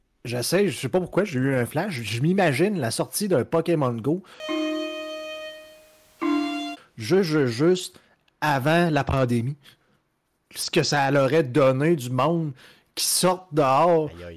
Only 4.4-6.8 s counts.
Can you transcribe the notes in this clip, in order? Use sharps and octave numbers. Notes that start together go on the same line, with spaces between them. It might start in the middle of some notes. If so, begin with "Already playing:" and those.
Already playing: D#5
D#4 F4
D4 E4 F5